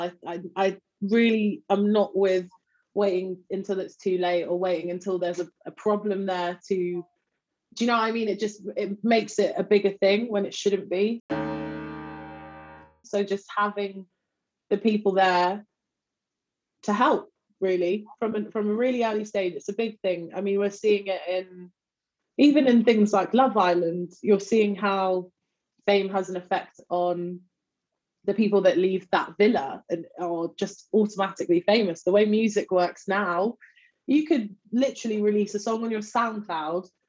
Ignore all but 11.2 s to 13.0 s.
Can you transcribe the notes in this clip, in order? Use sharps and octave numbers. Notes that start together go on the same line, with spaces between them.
D#2 D#3 A3 C#4